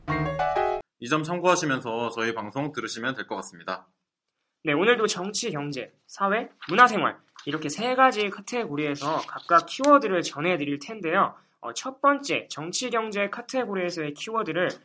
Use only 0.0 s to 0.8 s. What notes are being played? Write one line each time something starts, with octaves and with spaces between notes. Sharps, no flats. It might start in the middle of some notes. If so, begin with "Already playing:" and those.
D2 D#3 C#6 A#6 C7
C#5
D5 E5 F#5 G#5
F#4 G#4 D#5 E5 G5 G#5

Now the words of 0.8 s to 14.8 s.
이 점 참고하시면서 저희 방송 들으시면 될 것 같습니다. 네, 오늘도 정치, 경제, 사회, 문화생활 이렇게 세 가지 카테고리에서 각각 키워드를 전해드릴 텐데요. 어, 첫 번째 정치, 경제 카테고리에서의 키워드를